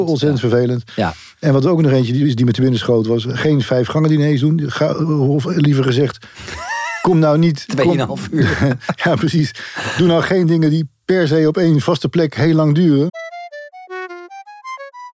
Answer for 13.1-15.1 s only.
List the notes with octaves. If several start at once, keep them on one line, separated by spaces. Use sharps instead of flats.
E5
F5
D5
F#5
F#4
F4
G5
G#5
C6
C#5
B5